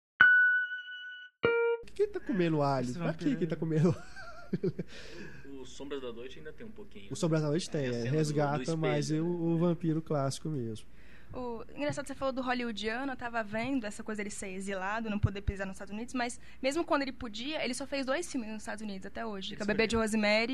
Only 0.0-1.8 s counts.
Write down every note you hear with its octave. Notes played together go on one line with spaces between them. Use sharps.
F#6
A#4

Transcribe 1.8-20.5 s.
que, que ele tá comendo alho? Pra que ele tá comendo o Sombras da Noite ainda tem um pouquinho. O Sombras da Noite tem, é, resgata, do, do mas o, o vampiro clássico mesmo. O, engraçado, você falou do hollywoodiano, eu tava vendo essa coisa dele ser exilado, não poder pisar nos Estados Unidos, mas mesmo quando ele podia, ele só fez dois filmes nos Estados Unidos até hoje, que é o Bebê de Rosemary